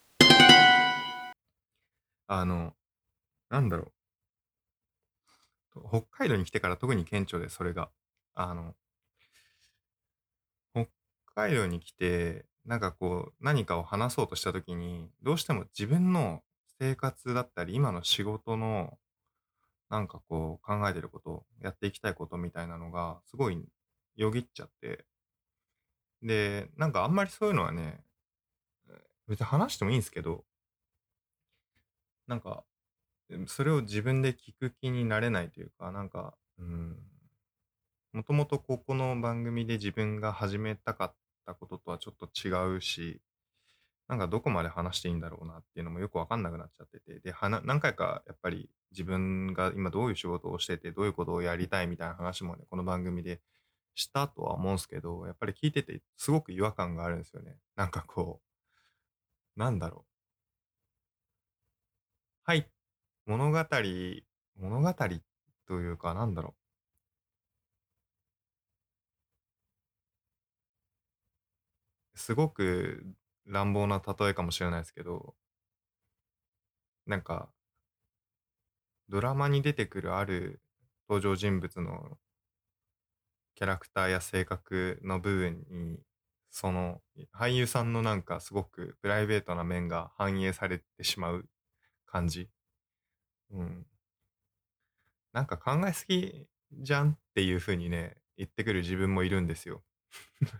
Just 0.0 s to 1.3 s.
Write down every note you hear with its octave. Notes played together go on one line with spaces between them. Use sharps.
C6
G5
F#5
B5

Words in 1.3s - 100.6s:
あの、なんだろう。北海道に来てから特に顕著で、それが。あの、北海道に来て、なんかこう、何かを話そうとしたときに、どうしても自分の生活だったり、今の仕事の、なんかこう、考えてること、やっていきたいことみたいなのが、すごいよぎっちゃって、で、なんかあんまりそういうのはね、別に話してもいいんですけど、なんか、それを自分で聞く気になれないというか、なんか、うん、もともとここの番組で自分が始めたかっったこととはちょっと違うし、なんかどこまで話していいんだろうなっていうのもよくわかんなくなっちゃってて、で、はな何回かやっぱり自分が今どういう仕事をしてて、どういうことをやりたいみたいな話もね、この番組でしたとは思うんですけど、やっぱり聞いててすごく違和感があるんですよね。なんかこう、なんだろう。はい、物語、物語というか、なんだろう。すごく乱暴な例えかもしれないですけど、なんか、ドラマに出てくるある登場人物のキャラクターや性格の部分に、その俳優さんのなんかすごくプライベートな面が反映されてしまう感じ。うん。なんか考えすぎじゃんっていう風にね、言ってくる自分もいるんですよ。